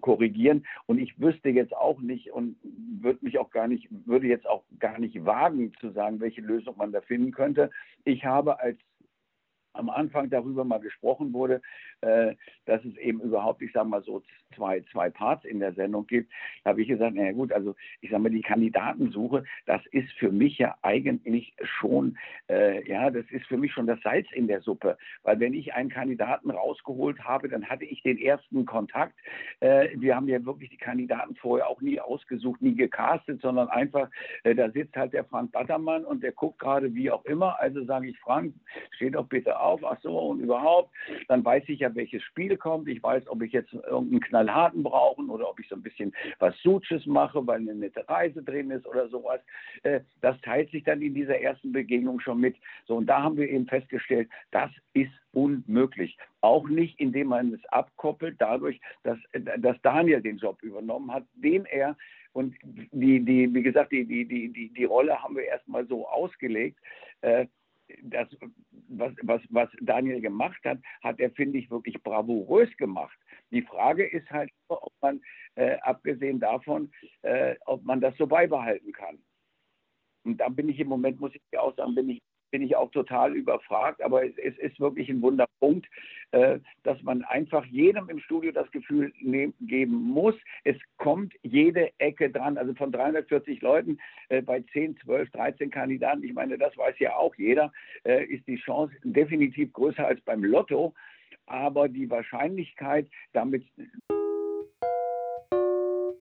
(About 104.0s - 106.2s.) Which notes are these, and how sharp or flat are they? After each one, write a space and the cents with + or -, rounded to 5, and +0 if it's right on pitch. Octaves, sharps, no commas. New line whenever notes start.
E4 +0 G#4 -20
B4 +0 F5 +0
F#4 -45 D5 +0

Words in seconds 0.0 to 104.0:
korrigieren. Und ich wüsste jetzt auch nicht und würde mich auch gar nicht, würde jetzt auch gar nicht wagen zu sagen, welche Lösung man da finden könnte. Ich habe als am Anfang darüber mal gesprochen wurde, äh, dass es eben überhaupt, ich sage mal so, zwei, zwei Parts in der Sendung gibt, habe ich gesagt, naja gut, also ich sage mal, die Kandidatensuche, das ist für mich ja eigentlich schon, äh, ja, das ist für mich schon das Salz in der Suppe. Weil wenn ich einen Kandidaten rausgeholt habe, dann hatte ich den ersten Kontakt. Äh, wir haben ja wirklich die Kandidaten vorher auch nie ausgesucht, nie gecastet, sondern einfach, äh, da sitzt halt der Frank Battermann und der guckt gerade wie auch immer. Also sage ich, Frank, steh doch bitte auf auf, ach so und überhaupt. Dann weiß ich ja, welches Spiel kommt. Ich weiß, ob ich jetzt irgendeinen knallharten brauche oder ob ich so ein bisschen was Suches mache, weil eine nette Reise drin ist oder sowas. Äh, das teilt sich dann in dieser ersten Begegnung schon mit. So, und da haben wir eben festgestellt, das ist unmöglich. Auch nicht, indem man es abkoppelt, dadurch, dass, dass Daniel den Job übernommen hat, den er und die, die, wie gesagt, die, die, die, die, Rolle haben wir erstmal so ausgelegt. Äh, das, was, was, was Daniel gemacht hat, hat er, finde ich, wirklich bravourös gemacht. Die Frage ist halt, ob man, äh, abgesehen davon, äh, ob man das so beibehalten kann. Und da bin ich im Moment, muss ich auch sagen, bin ich bin ich auch total überfragt, aber es, es ist wirklich ein Wunderpunkt, äh, dass man einfach jedem im Studio das Gefühl nehm, geben muss, es kommt jede Ecke dran. Also von 340 Leuten äh, bei 10, 12, 13 Kandidaten, ich meine, das weiß ja auch jeder, äh, ist die Chance definitiv größer als beim Lotto aber die Wahrscheinlichkeit, damit